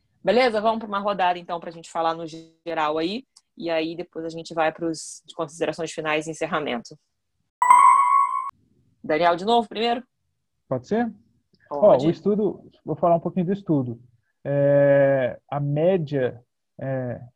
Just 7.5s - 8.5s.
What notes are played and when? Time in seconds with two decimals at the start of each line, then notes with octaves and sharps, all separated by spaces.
7.62 B5
7.70 C6
7.79 C#6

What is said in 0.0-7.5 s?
Beleza? Vamos para uma rodada então para a gente falar no geral aí, e aí depois a gente vai para as considerações finais e encerramento.